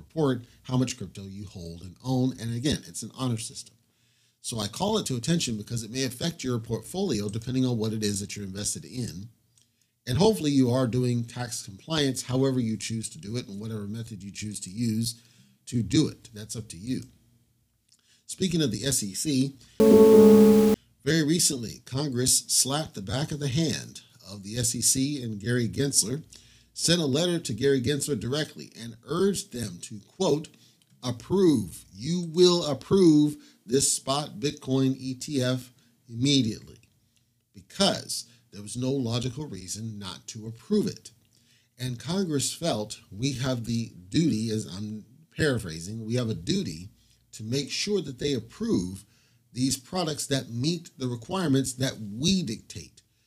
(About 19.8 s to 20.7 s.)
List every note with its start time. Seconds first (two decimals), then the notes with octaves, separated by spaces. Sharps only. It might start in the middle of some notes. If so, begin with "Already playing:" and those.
Already playing: A3 C#4
19.91 A3
20.13 G#3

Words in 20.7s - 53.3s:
very recently, Congress slapped the back of the hand of the SEC and Gary Gensler, sent a letter to Gary Gensler directly and urged them to, quote, approve, you will approve this spot Bitcoin ETF immediately because there was no logical reason not to approve it. And Congress felt we have the duty, as I'm paraphrasing, we have a duty to make sure that they approve these products that meet the requirements that we dictate.